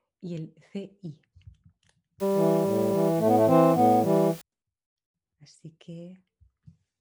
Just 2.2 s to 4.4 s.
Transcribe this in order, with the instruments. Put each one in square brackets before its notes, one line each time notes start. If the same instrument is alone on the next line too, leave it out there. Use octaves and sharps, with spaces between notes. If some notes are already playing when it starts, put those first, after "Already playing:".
Already playing: [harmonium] G3
E3
A2
E3
A2 A3
B3
A3
E3 C4
A2 B3
E3 G3